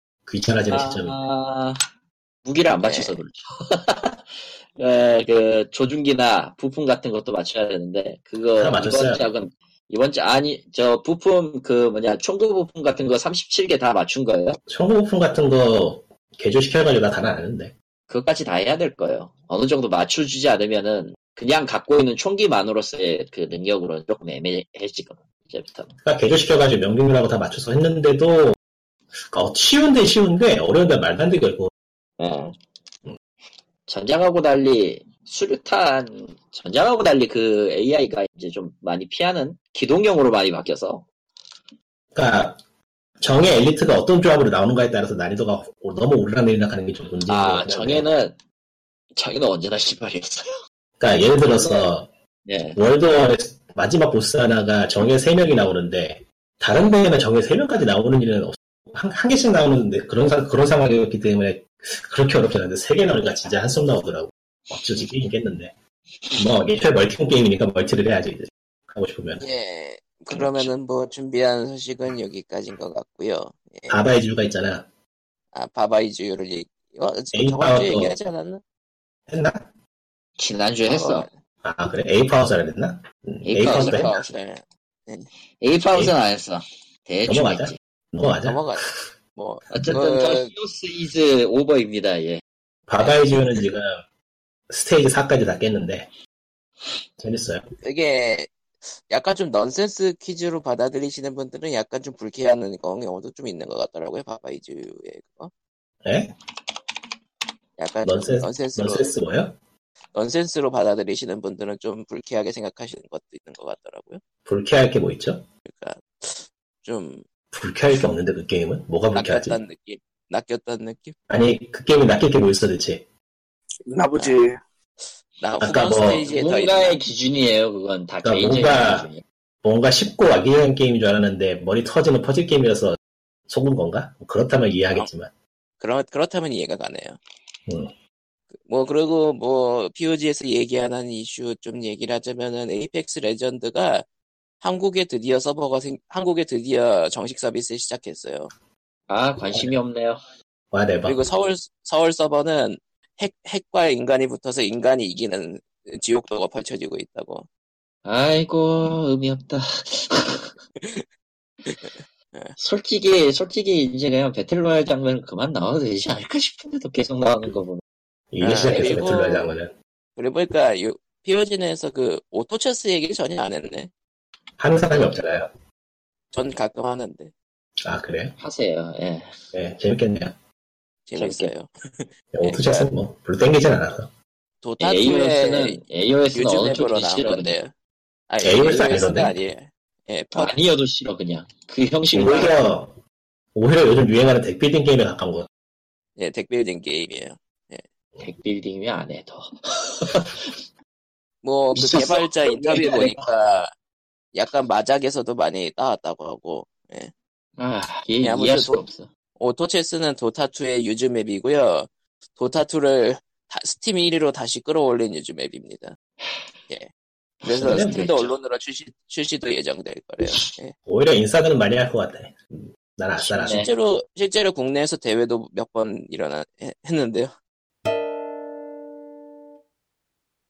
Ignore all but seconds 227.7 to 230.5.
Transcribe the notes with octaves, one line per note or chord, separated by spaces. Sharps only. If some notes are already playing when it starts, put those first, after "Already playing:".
D4 A#4 D#5 E5